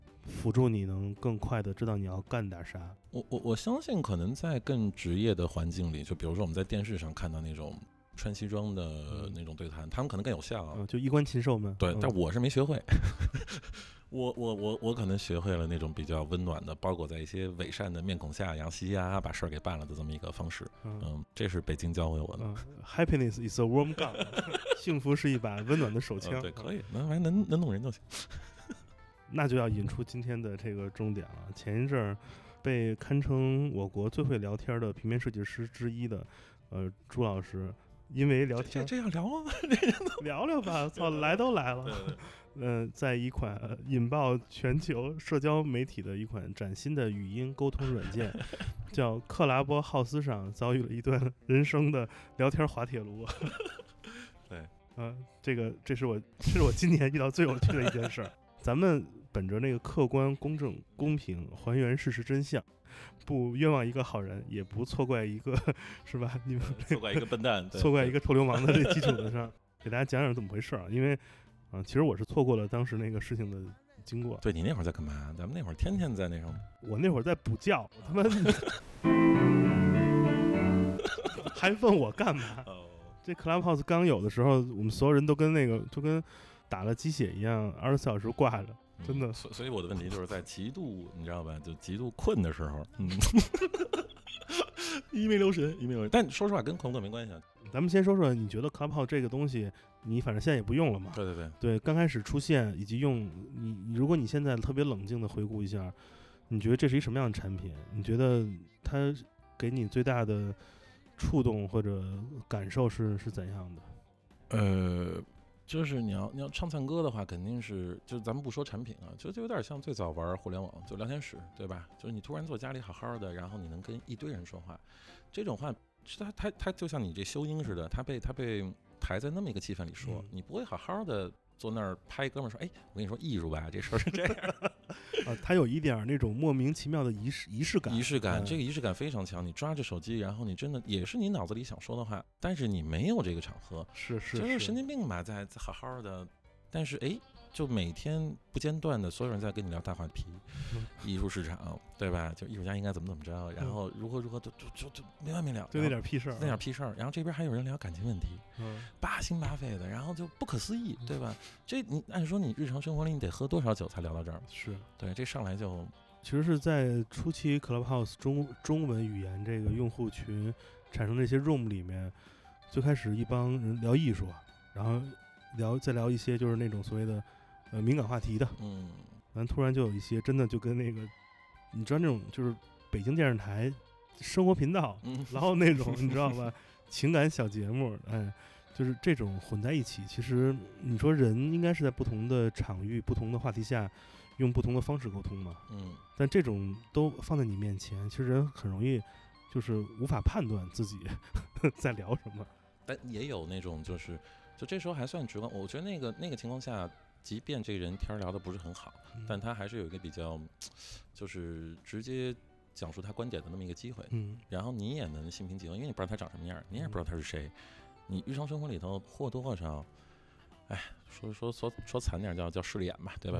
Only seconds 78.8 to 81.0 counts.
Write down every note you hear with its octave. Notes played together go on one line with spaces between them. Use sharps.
E3 A3 C4 E4
C3 F#3 A3 D4 F#4
F#2 D3 F#3 A3
D3 A3 E4
E3 A3 D4
F#2 F#3 A3 D4